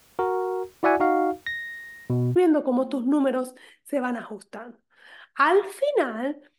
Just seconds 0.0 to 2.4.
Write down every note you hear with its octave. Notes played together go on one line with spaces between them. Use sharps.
F#4 A#4
E4 F#4 D5 E5 F#5 G#5
D#4 F#4 F5
A#6
B2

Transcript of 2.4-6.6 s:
viendo cómo tus números se van ajustando al final